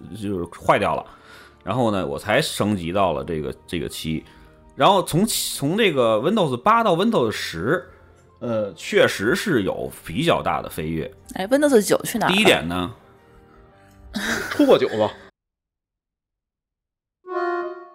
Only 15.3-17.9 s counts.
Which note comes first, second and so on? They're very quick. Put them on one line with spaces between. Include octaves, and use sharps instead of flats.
F#4 F4 D#5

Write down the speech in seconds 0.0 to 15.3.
就是坏掉了，然后呢，我才升级到了这个这个七，然后从从这个 Windows 八到 Windows 十，呃，确实是有比较大的飞跃。哎，Windows 九去哪儿？第一点呢，出过酒吗？